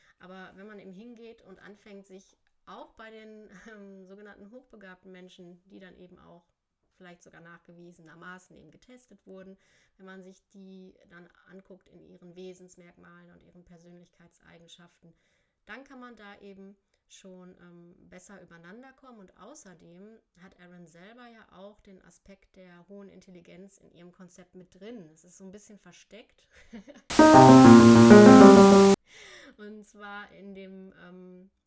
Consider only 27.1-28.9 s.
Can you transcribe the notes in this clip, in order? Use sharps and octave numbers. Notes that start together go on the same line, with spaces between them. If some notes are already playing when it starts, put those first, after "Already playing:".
D#4
C3
C4
A#2
A#2
A#2
G#3
C4
G3
G3
G3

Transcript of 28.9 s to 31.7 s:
und zwar in dem ähm,